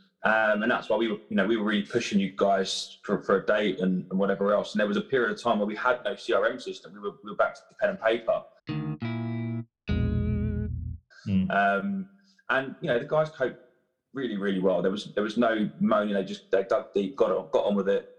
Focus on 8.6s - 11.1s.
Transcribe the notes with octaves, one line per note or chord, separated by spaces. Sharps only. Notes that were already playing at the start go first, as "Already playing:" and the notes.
D2 D#3
A#2 E4
E1 A#1 B2 G#3